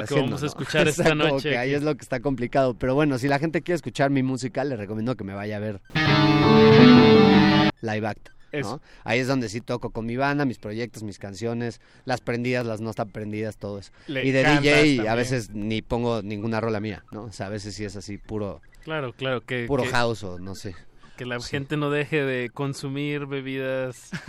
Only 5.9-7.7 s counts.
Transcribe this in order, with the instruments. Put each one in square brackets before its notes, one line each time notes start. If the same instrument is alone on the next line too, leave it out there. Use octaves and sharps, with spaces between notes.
[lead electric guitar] D#3
[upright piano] G#2 G#3 [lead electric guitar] D3
[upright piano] A2 A3
[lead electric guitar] C#3
[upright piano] B2 B3 [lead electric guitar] D3
[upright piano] A2 A3
G2 G3
G#2 G#3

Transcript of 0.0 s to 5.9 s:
que haciendo, vamos a escuchar esta noche que ahí es lo que está complicado, pero bueno, si la gente quiere escuchar mi música, les recomiendo que me vaya a ver